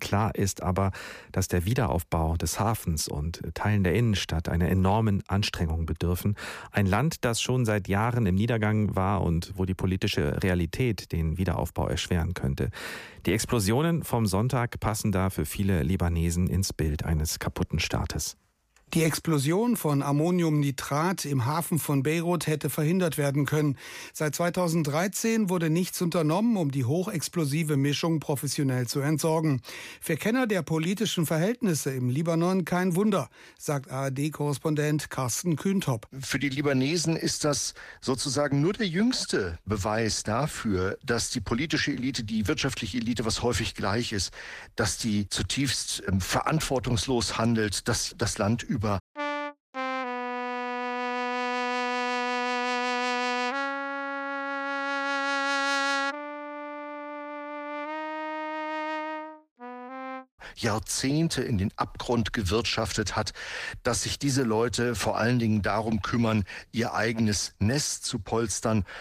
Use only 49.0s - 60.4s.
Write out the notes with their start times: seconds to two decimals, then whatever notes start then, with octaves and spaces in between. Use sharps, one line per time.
49.17 D4
49.75 C4
50.04 B3
53.52 C#4
56.12 D4
57.86 D#4
59.60 B3
59.89 C4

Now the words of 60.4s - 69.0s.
Jahrzehnte in den Abgrund gewirtschaftet hat, dass sich diese Leute vor allen Dingen darum kümmern, ihr eigenes Nest zu polstern,